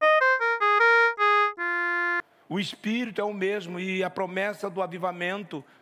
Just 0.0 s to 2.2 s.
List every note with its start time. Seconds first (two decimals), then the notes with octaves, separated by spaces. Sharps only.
0.02 D#5
0.21 C5
0.40 A#4
0.61 G#4
0.80 A#4
1.19 G#4
1.59 F4